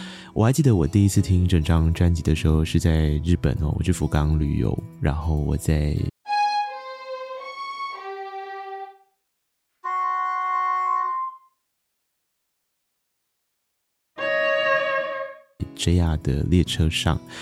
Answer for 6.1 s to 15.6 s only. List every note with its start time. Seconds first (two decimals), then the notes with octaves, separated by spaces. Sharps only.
6.29 G#5
6.67 C5
7.41 C#6
7.97 G4
9.84 F#4 C6
14.19 C#5 D#5